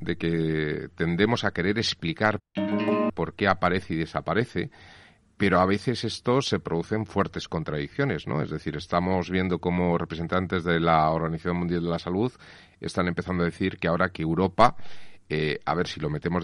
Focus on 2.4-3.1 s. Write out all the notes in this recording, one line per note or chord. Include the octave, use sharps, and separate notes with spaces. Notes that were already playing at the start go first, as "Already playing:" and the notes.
G2 D#4
G#2
G#3
A2
A#2 G#3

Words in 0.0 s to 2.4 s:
de que tendemos a querer explicar